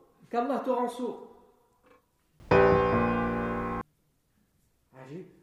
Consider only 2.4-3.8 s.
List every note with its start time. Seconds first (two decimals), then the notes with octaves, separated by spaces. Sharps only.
2.51 A#1 G4 B4
2.71 A#1
2.92 A#2